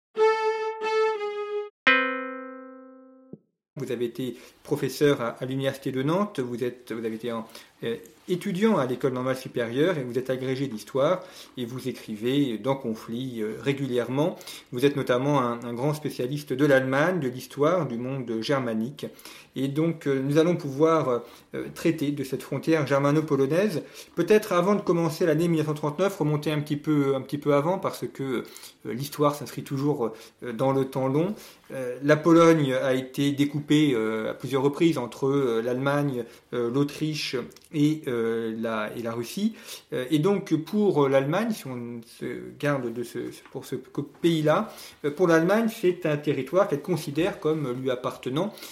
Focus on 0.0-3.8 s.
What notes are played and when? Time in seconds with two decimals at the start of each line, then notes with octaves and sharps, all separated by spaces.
0.16 A4
0.83 A4
1.18 G#4
1.87 C4 B4